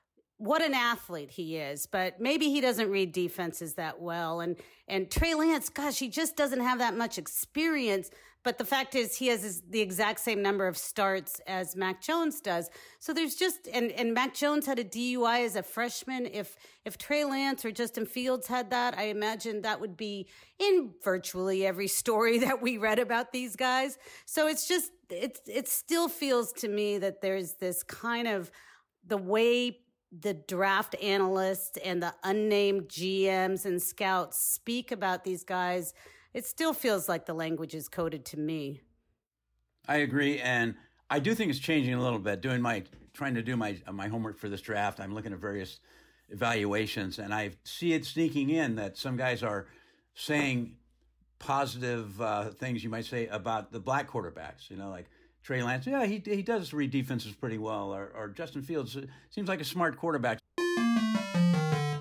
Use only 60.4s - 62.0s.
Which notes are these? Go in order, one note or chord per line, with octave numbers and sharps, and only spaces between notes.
F4
A#3
A3
G3
F3
D#3
D3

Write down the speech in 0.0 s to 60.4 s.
what an athlete he is, but maybe he doesn't read defenses that well. And and Trey Lance, gosh, he just doesn't have that much experience. But the fact is, he has the exact same number of starts as Mac Jones does. So there's just and and Mac Jones had a DUI as a freshman. If if Trey Lance or Justin Fields had that, I imagine that would be in virtually every story that we read about these guys. So it's just it it still feels to me that there's this kind of the way the draft analysts and the unnamed GMs and scouts speak about these guys, it still feels like the language is coded to me. I agree, and I do think it's changing a little bit. Doing my trying to do my my homework for this draft, I'm looking at various evaluations, and I see it sneaking in that some guys are saying positive uh, things you might say about the black quarterbacks. You know, like Trey Lance. Yeah, he he does read defenses pretty well, or, or Justin Fields seems like a smart quarterback.